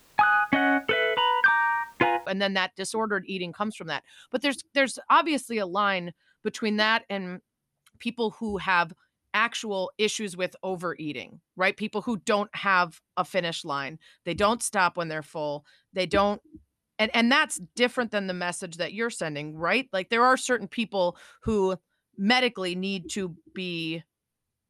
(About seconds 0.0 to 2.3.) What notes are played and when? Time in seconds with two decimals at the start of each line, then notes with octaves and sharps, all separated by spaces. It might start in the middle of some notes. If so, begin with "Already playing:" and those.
0.19 G#5 D#6 F#6
0.53 C#4 D#5 F#5
0.89 A4 B4 E5
1.17 B4 A#5 B5
1.44 A#5 D6 G6
2.01 F4 B4 F5 G#5 A#5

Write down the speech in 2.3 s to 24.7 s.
And then that disordered eating comes from that. But there's there's obviously a line between that and people who have actual issues with overeating, right? People who don't have a finish line. They don't stop when they're full. They don't and and that's different than the message that you're sending, right? Like there are certain people who medically need to be